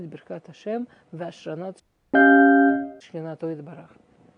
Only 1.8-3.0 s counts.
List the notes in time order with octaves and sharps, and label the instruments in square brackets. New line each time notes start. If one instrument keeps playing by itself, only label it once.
[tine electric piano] C#4 G4 D#5 F5 G6